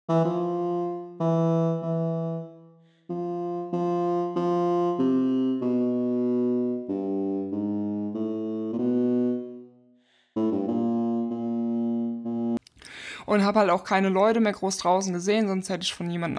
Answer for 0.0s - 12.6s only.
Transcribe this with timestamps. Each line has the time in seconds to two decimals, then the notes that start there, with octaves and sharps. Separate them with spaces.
0.09 E3
0.25 F3
1.20 E3
1.82 E3
3.09 F3
3.73 F3
4.36 F3
4.99 C3
5.62 B2
6.89 G2
7.52 G#2
8.15 A2
8.73 A#2
8.78 B2
10.36 A2
10.52 G2
10.68 A#2
11.31 A#2
12.25 A#2